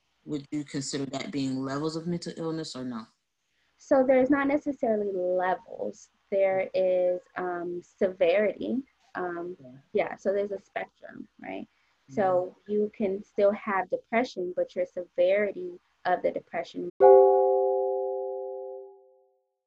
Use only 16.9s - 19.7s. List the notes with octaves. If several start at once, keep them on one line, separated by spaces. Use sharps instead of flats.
G4 C5 F#5 G#5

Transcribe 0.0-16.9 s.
would you consider that being levels of mental illness or no? So there's not necessarily levels. There is um, severity. Um, yeah. yeah. So there's a spectrum, right? Mm-hmm. So you can still have depression, but your severity of the depression